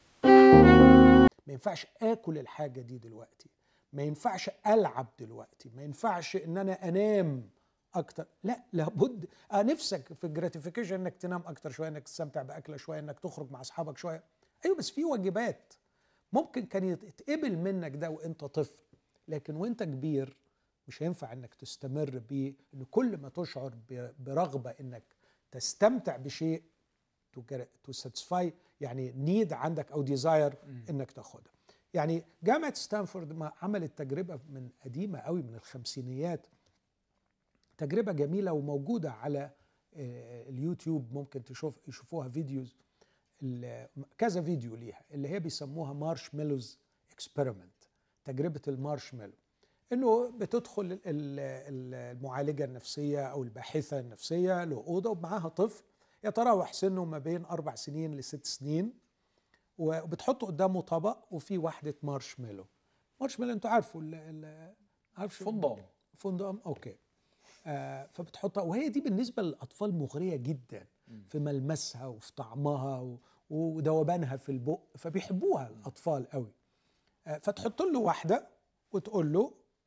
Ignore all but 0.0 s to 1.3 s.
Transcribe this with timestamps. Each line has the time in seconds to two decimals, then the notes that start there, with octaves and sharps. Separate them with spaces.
0.24 C4 G4
0.52 D#2
0.66 F#4
0.80 C4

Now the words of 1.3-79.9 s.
ما ينفعش آكل الحاجة دي دلوقتي. ما ينفعش ألعب دلوقتي. ما ينفعش إن أنا أنام. أكتر. لا لابد آه نفسك في الجراتيفيكيشن إنك تنام أكتر شوية إنك تستمتع بأكلة شوية إنك تخرج مع أصحابك شوية. أيوه بس في واجبات. ممكن كان يتقبل منك ده وأنت طفل لكن وأنت كبير مش هينفع إنك تستمر بيه إن كل ما تشعر برغبة إنك تستمتع بشيء to satisfy يعني need عندك أو desire إنك تاخدها يعني جامعة ستانفورد ما عملت تجربة من قديمة قوي من الخمسينيات. تجربة جميلة وموجودة على اليوتيوب ممكن تشوف يشوفوها videos كذا فيديو ليها اللي هي بيسموها marshmallows experiment تجربة المارش ميلو إنه بتدخل المعالجة النفسية أو الباحثة النفسية لأوضة ومعاها طفل يتراوح سنه ما بين أربع سنين لست سنين وبتحط قدامه طبق وفيه واحدة marshmallow marshmallow أنتوا عارفوا عارف فندم. فندم okay. آه فبتحطها. وهي دي بالنسبة للأطفال مغرية جدا في ملمسها وفي طعمها وذوبانها في البق فبيحبوها الأطفال قوي. آه فتحط له واحدة وتقول له